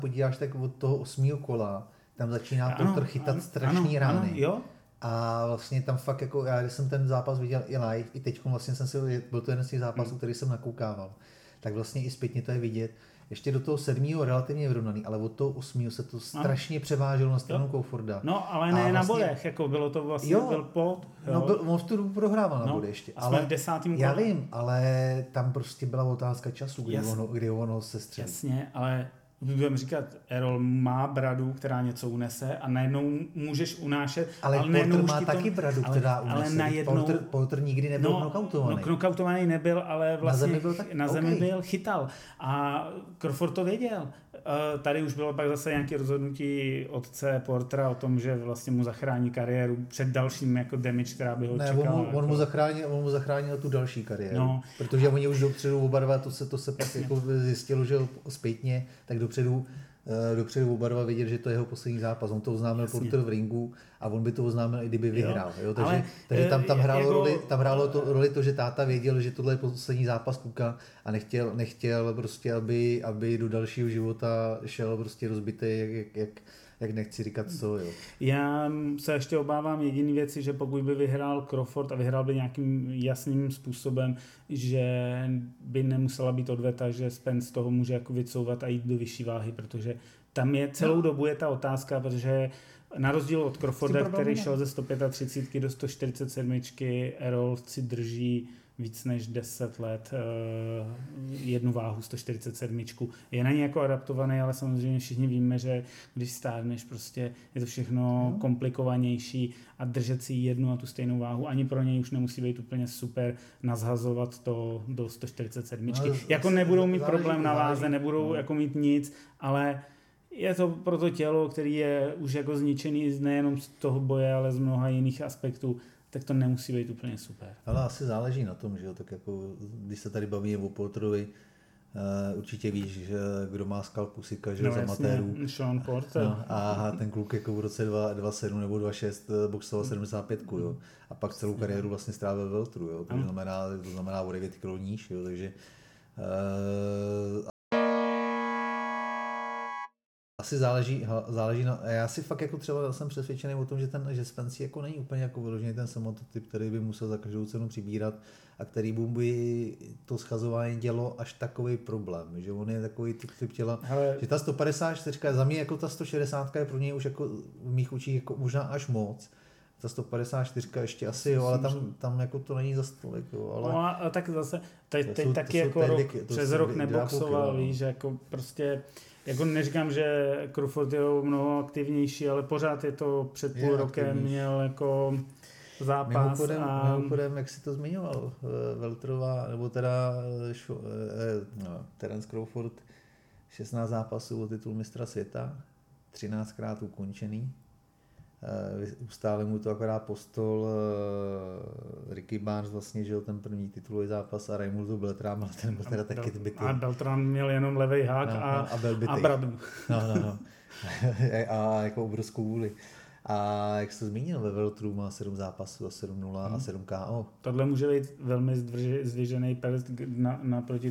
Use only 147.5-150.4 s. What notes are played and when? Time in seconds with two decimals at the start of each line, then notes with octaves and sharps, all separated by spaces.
147.72 A#3 D5 D#5 G#5 B5 C#6